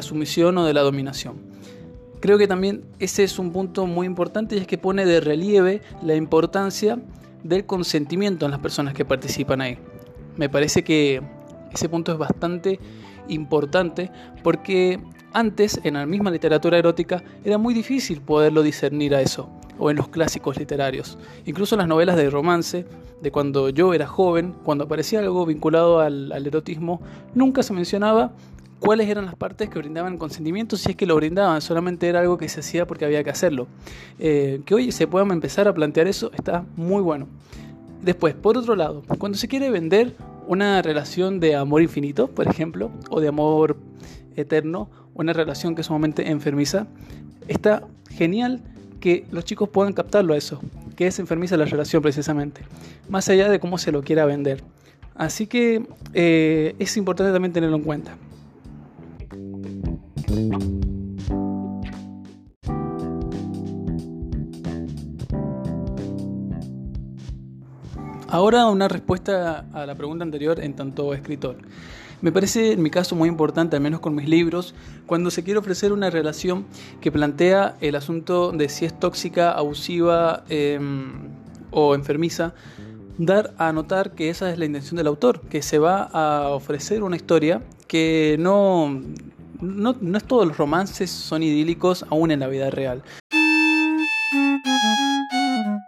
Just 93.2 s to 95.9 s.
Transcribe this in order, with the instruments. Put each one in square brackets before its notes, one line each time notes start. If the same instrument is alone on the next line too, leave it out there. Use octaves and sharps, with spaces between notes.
[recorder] D#4 [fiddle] A5
[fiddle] A5
[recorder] C#4
[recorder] C4 [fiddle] G#5
[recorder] A3
C#4
[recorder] C4 [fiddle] F#5
[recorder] C#4
C4
A3
G#3